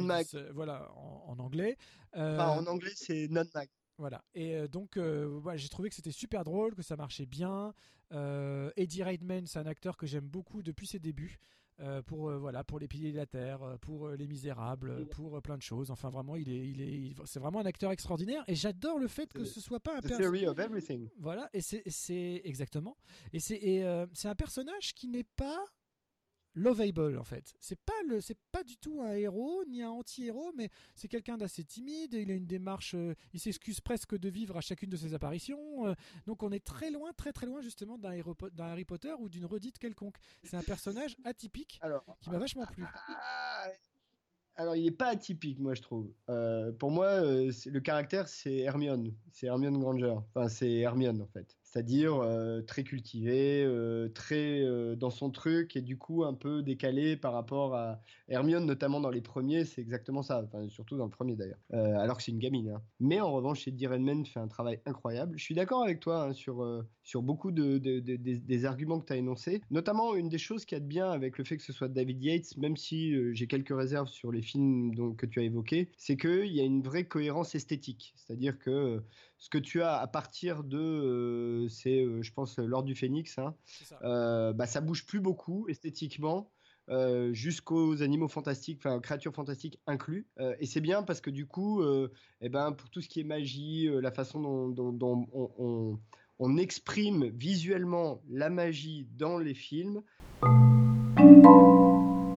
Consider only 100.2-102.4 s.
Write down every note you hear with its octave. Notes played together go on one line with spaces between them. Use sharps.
B2 A3
F#3 G#3 C#4 D4 D5
B4 F5 A5 B5 C6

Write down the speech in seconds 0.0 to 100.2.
Non Mag. Voilà, en, anglais. en anglais, c'est Non Mag. Voilà. Et euh, donc, euh, j'ai trouvé que c'était super drôle, que ça marchait bien. Euh, Eddie Redmayne, c'est un acteur que j'aime beaucoup depuis ses débuts. pour voilà pour les piliers de la terre, pour les Misérables, pour plein de choses. Enfin vraiment, il est il est c'est vraiment un acteur extraordinaire et j'adore le fait que ce soit pas un personnage. of everything. Voilà et c'est exactement et c'est c'est un personnage qui n'est pas lovable en fait. C'est pas le, c'est pas du tout un héros ni un anti-héros, mais c'est quelqu'un d'assez timide. Il a une démarche, euh, il s'excuse presque de vivre à chacune de ses apparitions. Euh, donc on est très loin, très très loin justement d'un, Harry Potter ou d'une redite quelconque. C'est un personnage atypique Alors, qui m'a vachement plu. Ah, alors, il n'est pas atypique, moi, je trouve. Euh, pour moi, le caractère, c'est Hermione. C'est Hermione Granger. Enfin, c'est Hermione, en fait c'est-à-dire euh, très cultivé, euh, très euh, dans son truc et du coup un peu décalé par rapport à Hermione, notamment dans les premiers, c'est exactement ça, enfin, surtout dans le premier d'ailleurs, alors que c'est une gamine. Hein. Mais en revanche, Eddie Redmayne fait un travail incroyable. Je suis d'accord avec toi hein, sur, sur beaucoup de, des arguments que tu as énoncés, notamment une des choses qui a de bien avec le fait que ce soit David Yates, même si j'ai quelques réserves sur les films donc, que tu as évoqués, c'est qu'il y a une vraie cohérence esthétique, c'est-à-dire que ce que tu as à partir de c'est, euh, je pense, l'ordre du phénix. Hein. Ça. Euh, bah, ça bouge plus beaucoup esthétiquement. Euh, jusqu'aux animaux fantastiques, enfin créatures fantastiques inclus. et c'est bien parce que du coup, eh ben, pour tout ce qui est magie, la façon dont, on, exprime visuellement la magie dans les films,